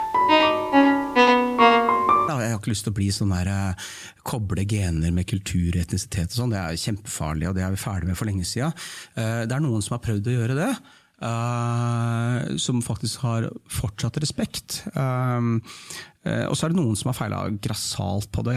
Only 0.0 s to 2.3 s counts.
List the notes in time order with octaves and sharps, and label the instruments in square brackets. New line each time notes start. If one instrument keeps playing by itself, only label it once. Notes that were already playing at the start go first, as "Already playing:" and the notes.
Already playing: [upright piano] A5
B5
[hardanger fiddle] D#4
[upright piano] D6
[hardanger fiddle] C#4
B3
[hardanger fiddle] A#3 [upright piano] C#6
[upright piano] C6
D6